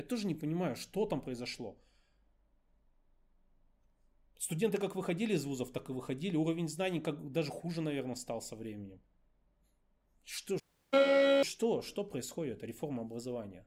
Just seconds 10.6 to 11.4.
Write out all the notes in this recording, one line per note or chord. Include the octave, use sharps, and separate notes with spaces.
C#4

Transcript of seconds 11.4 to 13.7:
что, что происходит? Реформа образования.